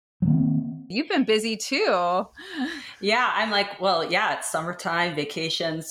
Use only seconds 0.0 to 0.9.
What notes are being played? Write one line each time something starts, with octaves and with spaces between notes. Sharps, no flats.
D#3 F#3 A#3 C4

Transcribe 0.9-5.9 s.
You've been busy too. Yeah, I'm like, well, yeah, it's summertime, vacations.